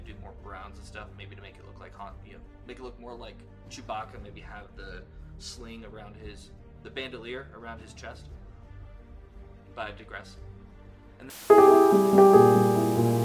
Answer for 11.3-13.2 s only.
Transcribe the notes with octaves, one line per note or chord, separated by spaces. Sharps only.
E4 G#4
G4
E4 G#4
G3 G4
G3
G4
A#2 G#4
G3
E4
A#2